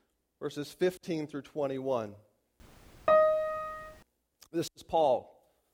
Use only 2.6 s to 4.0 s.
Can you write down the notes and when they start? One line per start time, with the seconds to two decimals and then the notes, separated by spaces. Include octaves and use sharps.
3.08 D#5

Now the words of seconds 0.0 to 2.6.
verses 15 through 21.